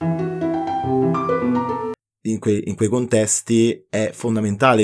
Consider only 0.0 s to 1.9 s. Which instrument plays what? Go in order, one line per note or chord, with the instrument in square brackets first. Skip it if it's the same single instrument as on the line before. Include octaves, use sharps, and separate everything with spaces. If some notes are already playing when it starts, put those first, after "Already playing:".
[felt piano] E3
F#4
E4
G5
G5
C3
E3
D6
B4
B2
A#5
A4